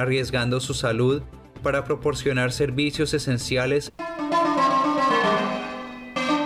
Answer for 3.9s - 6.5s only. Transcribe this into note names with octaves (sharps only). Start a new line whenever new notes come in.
E4
D4
E4
D4
C4
C4
D4
C4
A3
G3
B3
B3
D4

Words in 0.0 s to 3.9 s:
arriesgando su salud para proporcionar servicios esenciales